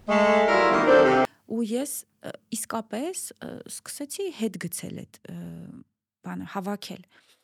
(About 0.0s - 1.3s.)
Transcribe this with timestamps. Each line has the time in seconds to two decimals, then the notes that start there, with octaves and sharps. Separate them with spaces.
0.09 G#3 A3
0.48 F#3 G3 E4 F4 A#4
0.71 D#3 E3 G3 A#3 B3
0.87 D#3 C4 D4 A4 C5
1.04 C3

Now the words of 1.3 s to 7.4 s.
Ու ես իսկապես սկսեցի հետ գցել այդ բանը, հավաքել։